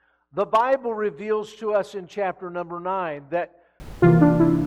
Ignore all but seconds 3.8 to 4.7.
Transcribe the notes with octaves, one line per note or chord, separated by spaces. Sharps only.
C3 E3 A#3 F4
D4
E4